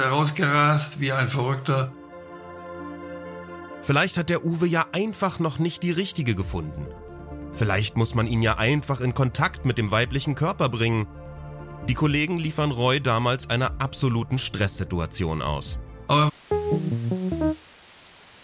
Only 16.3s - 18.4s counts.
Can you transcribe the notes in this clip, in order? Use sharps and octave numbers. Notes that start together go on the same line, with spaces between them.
E2 G#4
D#3 F#3
A#2
F#3
D#2 E4
D#4